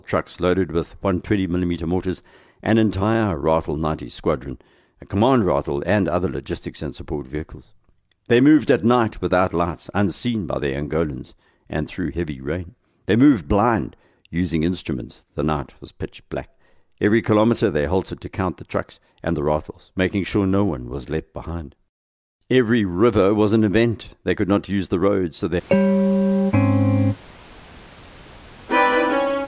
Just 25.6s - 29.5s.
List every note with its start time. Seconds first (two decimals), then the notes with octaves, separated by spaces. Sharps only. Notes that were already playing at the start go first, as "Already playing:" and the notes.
25.71 G3 G4 C#5
26.53 G#2 C4 C#4
28.70 C4 D#4 E4 B4 D5 G5
29.09 C#4